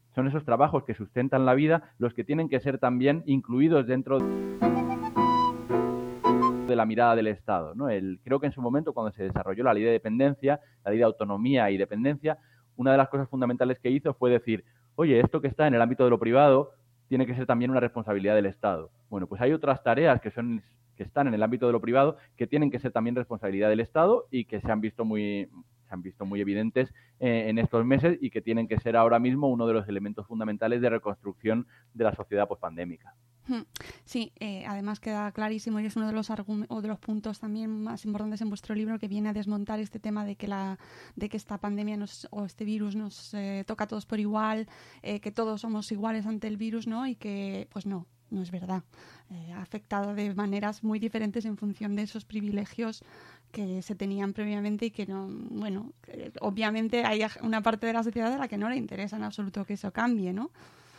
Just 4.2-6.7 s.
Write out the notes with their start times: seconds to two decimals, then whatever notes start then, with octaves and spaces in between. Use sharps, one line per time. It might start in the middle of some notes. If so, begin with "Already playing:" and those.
Already playing: G3 B3 E4 G4
4.61 A2 E3 B3 F4 F5
4.75 G5
4.88 G5
5.02 A5
5.16 A2 E3 B3 F4 B5
5.69 B2 B3 F4 A4
6.24 B2 B3 F4 A4 B5
6.42 C6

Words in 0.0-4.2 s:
son esos trabajos que sustentan la vida los que tienen que ser también incluidos dentro